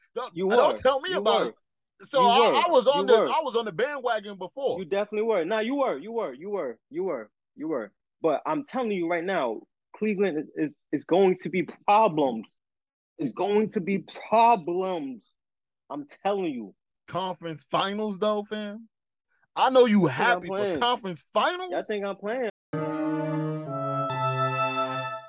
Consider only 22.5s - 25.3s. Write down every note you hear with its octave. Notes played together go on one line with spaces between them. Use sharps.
D#3 D4
C#3 E5
C3 A5